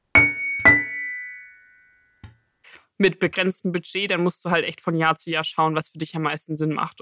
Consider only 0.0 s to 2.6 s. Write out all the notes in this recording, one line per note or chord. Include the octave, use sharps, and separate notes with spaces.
C#7
B6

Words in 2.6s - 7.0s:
mit begrenztem Budget, dann musst du halt echt von Jahr zu Jahr schauen, was für dich am meisten Sinn macht.